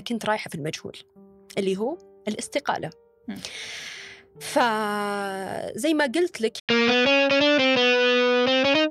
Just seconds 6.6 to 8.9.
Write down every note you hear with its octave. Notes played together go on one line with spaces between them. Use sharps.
A#3
B3
C#4
C#4
D4
C4
B3
C4
C#4
D#4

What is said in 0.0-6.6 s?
كنت رايحة في المجهول اللي هو الاستقالة. مم. فزي ما قلت لك